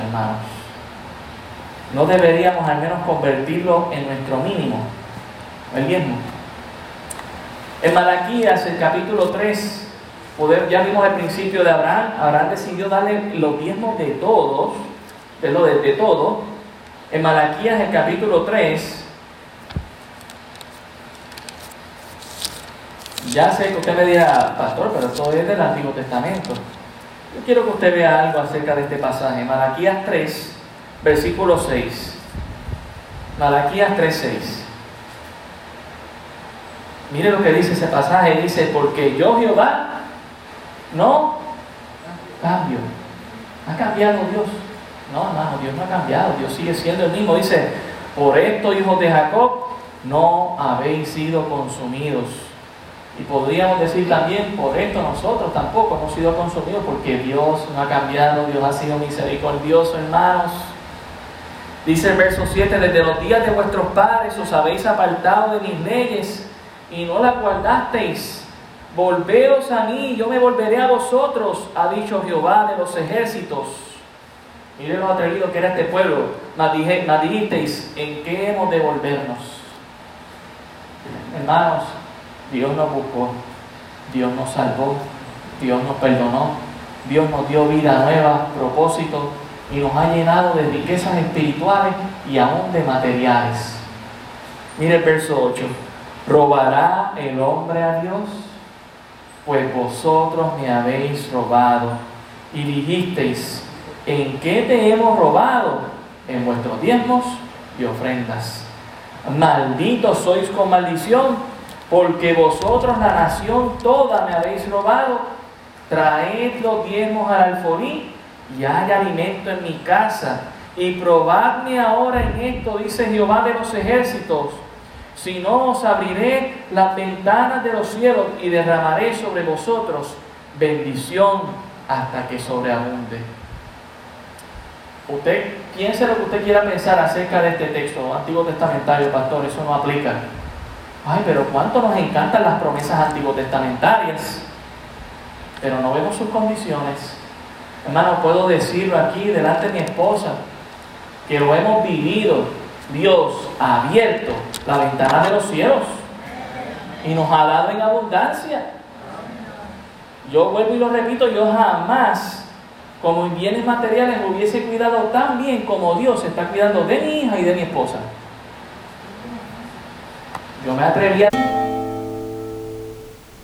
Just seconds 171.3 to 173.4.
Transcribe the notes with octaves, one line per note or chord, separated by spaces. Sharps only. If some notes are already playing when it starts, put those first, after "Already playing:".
A2 C4 A4 D#5 G5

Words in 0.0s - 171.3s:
hermanos? No deberíamos al menos convertirlo en nuestro mínimo, el diezmo. En Malaquías, el capítulo 3, ya vimos el principio de Abraham. Abraham decidió darle los diezmos de todos, de lo de, todo. En Malaquías, el capítulo 3, ya sé que usted me dirá, pastor, pero todo es del Antiguo Testamento. Yo quiero que usted vea algo acerca de este pasaje. Malaquías 3, versículo 6. Malaquías 3, 6. Mire lo que dice ese pasaje. Dice, porque yo Jehová no cambio. ¿Ha cambiado Dios? No, hermano, Dios no ha cambiado. Dios sigue siendo el mismo. Dice, por esto, hijos de Jacob, no habéis sido consumidos. Y podríamos decir también, por esto nosotros tampoco hemos sido consumidos, porque Dios no ha cambiado, Dios ha sido misericordioso, hermanos. Dice el verso 7, desde los días de vuestros padres os habéis apartado de mis leyes y no las guardasteis. Volveos a mí, yo me volveré a vosotros, ha dicho Jehová de los ejércitos. Miren lo atrevido que era este pueblo. Mas, dijisteis, ¿en qué hemos de volvernos? Hermanos, Dios nos buscó, Dios nos salvó, Dios nos perdonó, Dios nos dio vida nueva, propósito y nos ha llenado de riquezas espirituales y aún de materiales. Mire el verso 8. ¿Robará el hombre a Dios? pues vosotros me habéis robado. Y dijisteis, ¿en qué te hemos robado? En vuestros diezmos y ofrendas. Malditos sois con maldición, porque vosotros la nación toda me habéis robado. Traed los diezmos al alforí y hay alimento en mi casa. Y probadme ahora en esto, dice Jehová de los ejércitos si no os abriré las ventanas de los cielos y derramaré sobre vosotros bendición hasta que sobreabunde. Usted piense lo que usted quiera pensar acerca de este texto Antiguo Testamentario, pastor, eso no aplica. Ay, pero cuánto nos encantan las promesas antiguo-testamentarias, pero no vemos sus condiciones. Hermano, puedo decirlo aquí delante de mi esposa, que lo hemos vivido. Dios ha abierto la ventana de los cielos y nos ha dado en abundancia. Yo vuelvo y lo repito, yo jamás, como en bienes materiales, hubiese cuidado tan bien como Dios está cuidando de mi hija y de mi esposa. Yo me atreví a